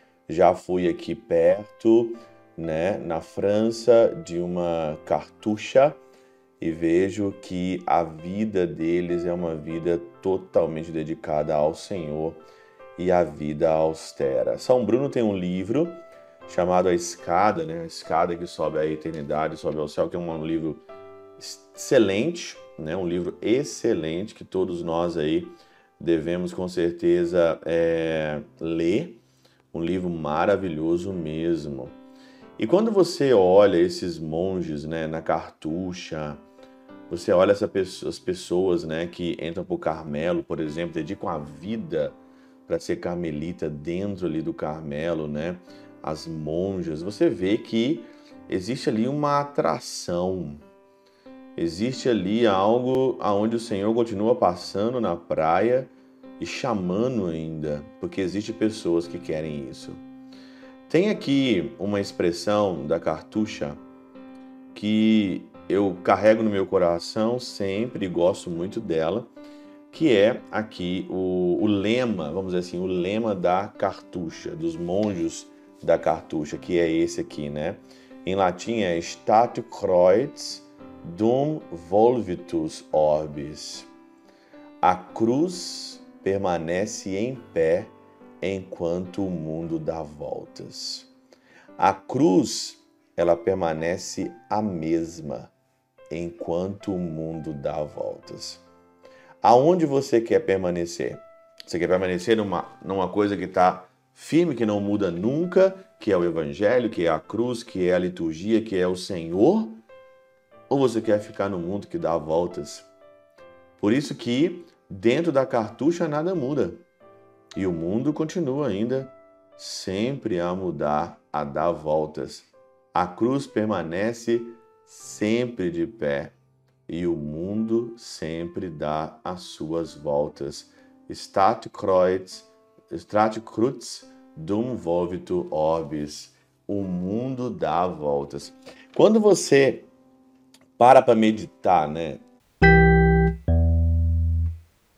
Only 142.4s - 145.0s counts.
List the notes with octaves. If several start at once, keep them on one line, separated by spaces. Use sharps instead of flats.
C2 E3 G4 G5 G6 B6
E2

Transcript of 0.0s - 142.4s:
Já fui aqui perto, né, na França, de uma cartucha e vejo que a vida deles é uma vida totalmente dedicada ao Senhor e a vida austera. São Bruno tem um livro chamado A Escada, né? A Escada que sobe à eternidade, sobe ao céu, que é um livro excelente, né? Um livro excelente que todos nós aí devemos com certeza é, ler. Um livro maravilhoso mesmo. E quando você olha esses monges, né, na cartucha, você olha essas pessoas, né, que entram para o Carmelo, por exemplo, dedicam a vida para ser carmelita dentro ali do Carmelo, né? as monjas, você vê que existe ali uma atração, existe ali algo aonde o Senhor continua passando na praia e chamando ainda, porque existe pessoas que querem isso. Tem aqui uma expressão da cartucha que eu carrego no meu coração sempre e gosto muito dela, que é aqui o, o lema, vamos dizer assim, o lema da cartucha, dos monjos da cartucha, que é esse aqui, né? Em latim é Statu Kreuz dum volvitus orbis. A cruz permanece em pé enquanto o mundo dá voltas. A cruz, ela permanece a mesma enquanto o mundo dá voltas. Aonde você quer permanecer? Você quer permanecer numa, numa coisa que está firme que não muda nunca, que é o Evangelho, que é a cruz, que é a liturgia, que é o Senhor? Ou você quer ficar no mundo que dá voltas? Por isso que dentro da cartucha nada muda. E o mundo continua ainda sempre a mudar, a dar voltas. A cruz permanece sempre de pé e o mundo sempre dá as suas voltas. Stat Kreuz Strat cruz dum volvitur orbis. O mundo dá voltas. Quando você para para meditar, né?